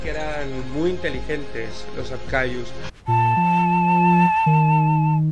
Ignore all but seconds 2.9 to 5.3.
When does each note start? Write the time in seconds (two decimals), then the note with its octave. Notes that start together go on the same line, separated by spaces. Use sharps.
3.08 A#2 A5
3.37 F3
4.46 D#3